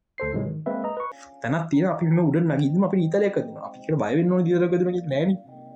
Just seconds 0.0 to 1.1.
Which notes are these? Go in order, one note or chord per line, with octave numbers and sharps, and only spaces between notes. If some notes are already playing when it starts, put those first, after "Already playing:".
D2 A4 C5 C7
G#2 C3 E3 F#3 G#3
D#3
G#3 A#3 C4 B4 E5
D#5 A#5
B4 C#6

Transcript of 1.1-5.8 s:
තැනත් තිය අපි උඩ නගීම අපි ඉතරයක අපිට බයවෙන්න ඕන දිරකදම නෑන.